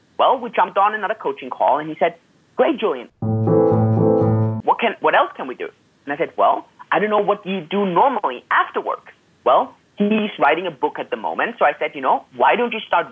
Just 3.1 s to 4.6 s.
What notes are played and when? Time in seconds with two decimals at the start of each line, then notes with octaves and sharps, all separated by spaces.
3.22 A2
3.47 E3 A3 C4
3.71 A2
3.97 E3 A3 C4
4.21 A2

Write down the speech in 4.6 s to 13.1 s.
What can what else can we do?" And I said, "Well, I don't know what you do normally after work." Well, he's writing a book at the moment, so I said, "You know, why don't you start